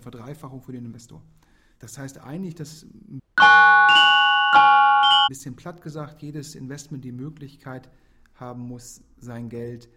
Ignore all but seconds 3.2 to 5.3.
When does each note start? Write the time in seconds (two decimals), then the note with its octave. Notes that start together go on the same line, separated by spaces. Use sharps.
3.38 G#5 C#6 F#6
3.89 F7
3.95 F#7
4.53 G#5 C#6 F6
5.03 G7
5.11 F#7